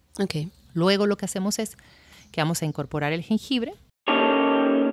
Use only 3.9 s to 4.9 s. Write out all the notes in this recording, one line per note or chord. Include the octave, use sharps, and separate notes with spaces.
A#3 C#4 D#4 G4 A4 C#5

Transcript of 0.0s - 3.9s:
Okay. Luego lo que hacemos es que vamos a incorporar el jengibre